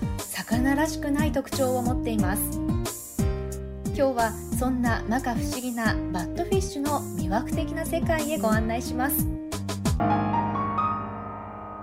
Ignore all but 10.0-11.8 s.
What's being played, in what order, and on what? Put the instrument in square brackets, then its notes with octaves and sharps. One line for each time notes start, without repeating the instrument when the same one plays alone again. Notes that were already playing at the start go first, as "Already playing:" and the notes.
Already playing: [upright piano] A#1 G#2 D#3 F5
G#5
A#5
C#6
D#6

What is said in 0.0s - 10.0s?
魚らしくない特徴を持っています。今日はそんな摩訶不思議なバットフィッシュの魅惑的な世界へご案内します。